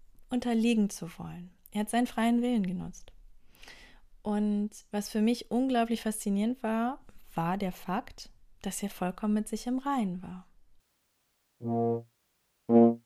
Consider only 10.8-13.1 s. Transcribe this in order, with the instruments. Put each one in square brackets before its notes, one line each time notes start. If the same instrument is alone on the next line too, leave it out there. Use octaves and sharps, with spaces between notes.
[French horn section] A#2 A#3
A#2 A#3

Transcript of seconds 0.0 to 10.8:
unterliegen zu wollen. Er hat seinen freien Willen genutzt. Und was für mich unglaublich faszinierend war, war der Fakt, dass er vollkommen mit sich im Reinen war.